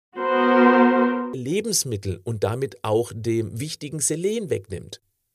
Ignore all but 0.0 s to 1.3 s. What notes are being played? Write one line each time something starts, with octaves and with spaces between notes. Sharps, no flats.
B3 F#4 A#4 C5